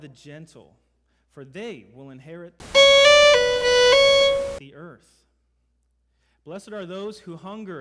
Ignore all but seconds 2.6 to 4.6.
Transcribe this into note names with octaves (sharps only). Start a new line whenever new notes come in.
C#5
D5
B4
B4
C#5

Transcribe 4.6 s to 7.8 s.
the earth. Blessed are those who hunger